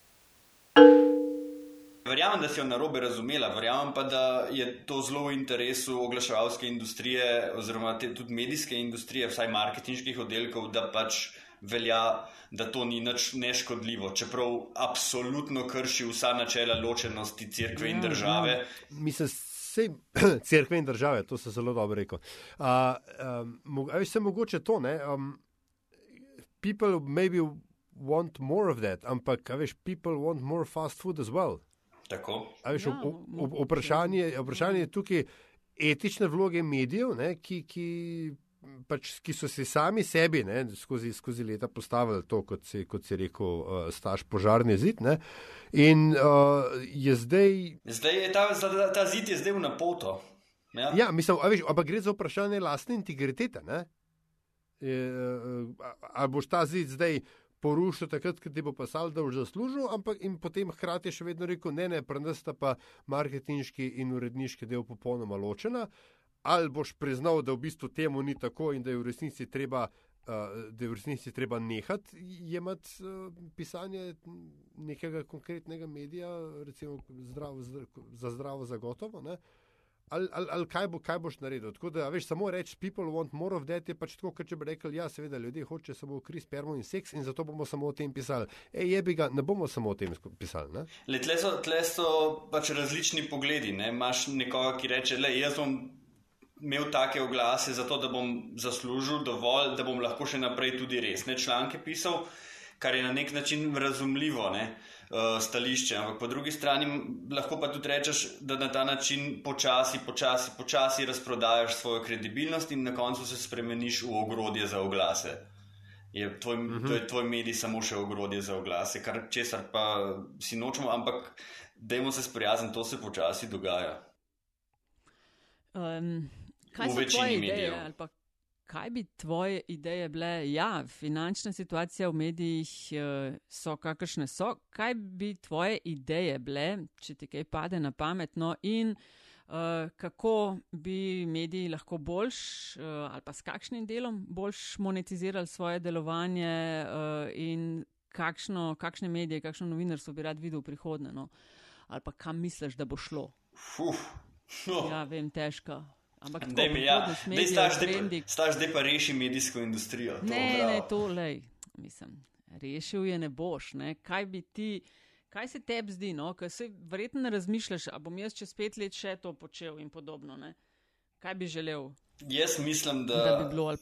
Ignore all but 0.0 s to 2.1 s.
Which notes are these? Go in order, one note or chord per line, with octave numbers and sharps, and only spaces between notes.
D4 A#4 B4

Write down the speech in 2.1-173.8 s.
verjamem, da si jo narobe razumela, verjamem pa, da je to zelo v interesu oglaševalske industrije oziroma te, tudi medijske industrije, vsaj marketinških oddelkov, da pač velja, da to ni nič neškodljivo, čeprav absolutno krši vsa načela ločenosti crkve in ja, države. Ja. Mislim, vse crkve in države, to se zelo dobro rekel. Uh, um, Ali se mogoče to, ne? Um, people maybe want more of that, ampak, veš, people want more fast food as well. Tako. Veš, ja, vprašanje, vprašanje je tukaj etične vloge medijev, ne, ki, ki, pač, ki so si sami sebi ne, skozi, skozi leta postavili to, kot si, kot si rekel, uh, staž požarni zid. Ne, in uh, je zdaj. Zdaj je ta, ta zid je zdaj v napoto. Ja, ja mislim, veš, ampak gre za vprašanje lastne integritete. Ne. Je, uh, ali boš ta zid zdaj porušil takrat, ko ti bo pasal, da boš zaslužil, ampak in potem hkrati še vedno rekel, ne, ne, prenesta pa marketinški in uredniški del popolnoma ločena, ali boš priznal, da v bistvu temu ni tako in da je v resnici treba. Uh, da je v resnici treba nehati jemati uh, pisanje nekega konkretnega medija, recimo zdravo, za zdravo, zagotovo. Uh, ali, ali, ali kaj, bo, kaj boš naredil. Tako da, veš, samo reči, people want more of that, je pač tako, kot če bi rekli, ja, seveda, ljudje hoče samo kri, spermo in seks in zato bomo samo o tem pisali. Ej, je bi ga, ne bomo samo o tem pisali. Le, tle, so, tle so pač različni pogledi. Ne? Imaš nekoga, ki reče, le, jaz bom imel take oglase zato, da bom zaslužil dovolj, da bom lahko še naprej tudi resne članke pisal kar je na nek način razumljivo ne, uh, stališče. Ampak po drugi strani lahko pa tudi rečeš, da na ta način počasi, počasi, počasi razprodajaš svojo kredibilnost in na koncu se spremeniš v ogrodje za oglase. Je tvoj, uh mhm. -huh. To je tvoj medij samo še ogrodje za oglase, kar česar pa si nočemo, ampak dajmo se sprijazniti, to se počasi dogaja. Um, kaj v večini medijev? Kaj bi tvoje ideje bile? Ja, finančna situacija v medijih eh, so kakršne so. Kaj bi tvoje ideje bile, če ti kaj pade na pametno in uh, kako bi mediji lahko boljš uh, ali pa s kakšnim delom boljš monetizirali svoje delovanje uh, in kakšno, kakšne medije, kakšno novinarstvo bi rad videl v prihodnje? No? Ali pa kam misliš, da bo šlo? Fuh. No. Ja, vem, težko. Ampak da mi je, staž zdaj pa reši medijsko industrijo. To, ne, bravo. ne, to lej. Mislim, rešil je ne boš. Ne? Kaj bi ti, kaj se tebi zdi, no? ker se verjetno ne razmišljaš, a bom jaz čez pet let še to počel in podobno. Ne? Kaj bi želel? Jaz mislim, da, da bi bilo ali